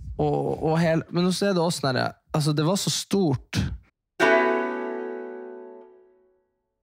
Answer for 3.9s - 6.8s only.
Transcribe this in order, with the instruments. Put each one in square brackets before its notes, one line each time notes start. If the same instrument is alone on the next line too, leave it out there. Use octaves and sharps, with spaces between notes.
[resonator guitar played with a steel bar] A3 B3 C#4 E4 F#4 G4